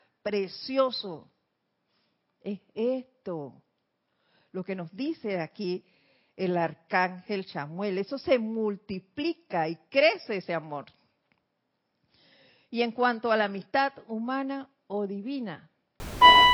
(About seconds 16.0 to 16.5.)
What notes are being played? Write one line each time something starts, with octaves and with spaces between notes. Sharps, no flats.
B5